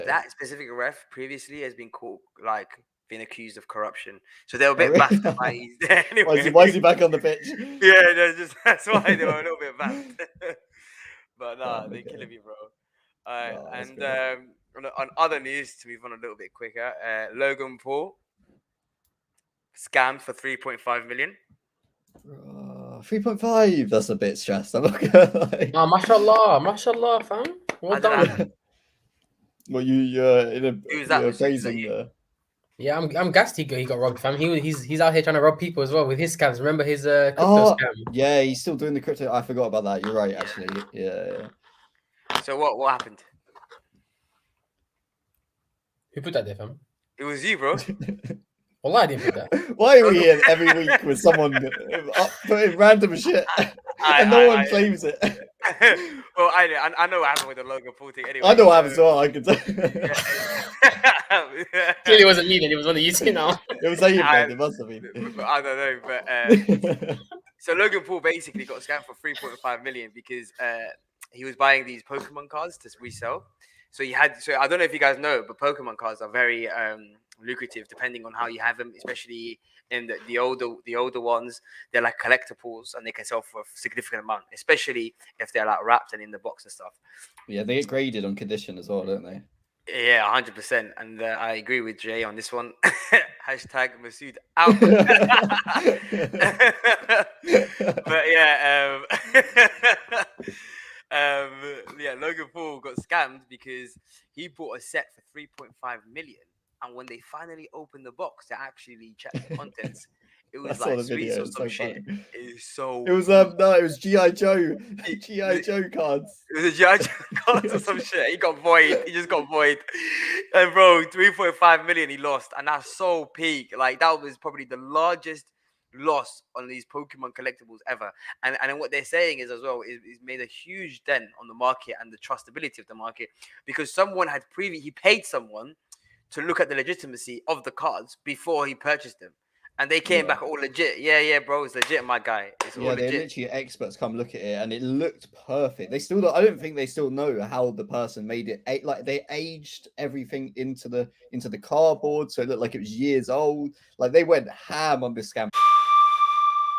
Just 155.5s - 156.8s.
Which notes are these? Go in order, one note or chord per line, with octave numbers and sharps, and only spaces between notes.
D6